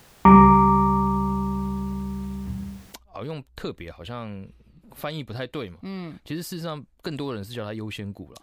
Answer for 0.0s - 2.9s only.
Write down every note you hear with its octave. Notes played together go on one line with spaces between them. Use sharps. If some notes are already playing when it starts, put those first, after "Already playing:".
C#2 G3 A#5 D6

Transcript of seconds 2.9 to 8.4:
啊用特别好像翻译不太对嘛。嗯，其实事实上更多人是叫它优先股了。